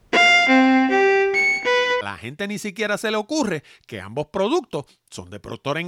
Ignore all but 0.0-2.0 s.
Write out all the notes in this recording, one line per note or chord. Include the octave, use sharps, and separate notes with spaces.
F5
C4
G4
C#7
B4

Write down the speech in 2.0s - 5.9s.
la gente ni siquiera se le ocurre que ambos productos son de Procter